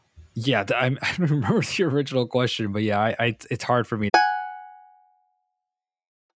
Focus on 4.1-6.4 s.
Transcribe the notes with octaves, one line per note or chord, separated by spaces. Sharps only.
F#5 G#5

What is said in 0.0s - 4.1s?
yeah, I, I remember the original question, but yeah, I, I, it's hard for me